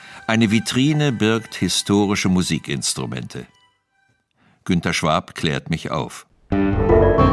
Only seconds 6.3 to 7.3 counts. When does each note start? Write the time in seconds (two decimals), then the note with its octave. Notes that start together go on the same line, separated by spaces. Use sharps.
6.52 G2
6.73 D1 A4
6.89 F#1 F4 A#4 E5
7.02 D5
7.18 A#1 F#2 D3 C4 C#6